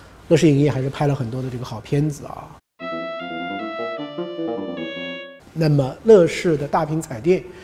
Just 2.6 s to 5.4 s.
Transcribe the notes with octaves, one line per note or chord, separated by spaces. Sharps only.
F2 E5
E2
F2
F2 F5
E2
F2
G2
A2 E5
A#2
D3 D5
F3
E3
A#2
G2
F2
E2 C#5
F2